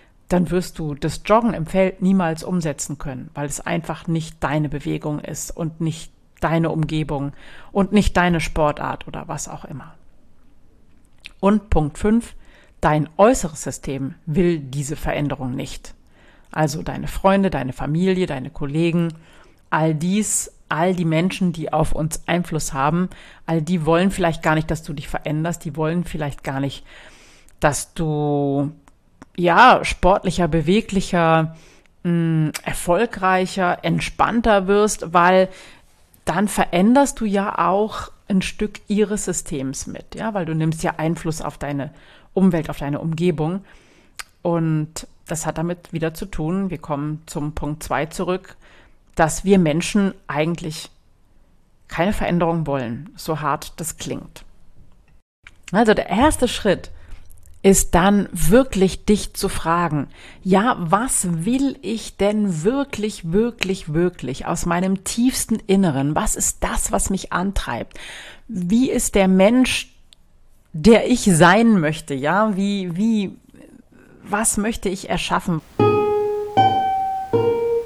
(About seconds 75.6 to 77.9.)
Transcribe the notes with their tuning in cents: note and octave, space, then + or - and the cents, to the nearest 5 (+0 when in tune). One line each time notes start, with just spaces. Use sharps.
G#4 +5
G5 -30
A#4 +0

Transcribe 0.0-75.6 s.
dann wirst du das Joggen im Feld niemals umsetzen können, weil es einfach nicht deine Bewegung ist und nicht deine Umgebung und nicht deine Sportart oder was auch immer. Und Punkt 5, dein äußeres System will diese Veränderung nicht. Also deine Freunde, deine Familie, deine Kollegen, all dies, all die Menschen, die auf uns Einfluss haben, all die wollen vielleicht gar nicht, dass du dich veränderst, die wollen vielleicht gar nicht, dass du ja sportlicher, beweglicher, mh, mm, erfolgreicher, entspannter wirst, weil dann veränderst du ja auch ein Stück ihres Systems mit, ja, weil du nimmst ja Einfluss auf deine Umwelt, auf deine Umgebung. Und das hat damit wieder zu tun, wir kommen zum Punkt zwei zurück, dass wir Menschen eigentlich keine Veränderung wollen, so hart das klingt. Also der erste Schritt ist dann wirklich dich zu fragen, ja, was will ich denn wirklich, wirklich, wirklich aus meinem tiefsten Inneren? Was ist das, was mich antreibt? Wie ist der Mensch, der ich sein möchte? Ja, wie, wie, was möchte ich erschaffen?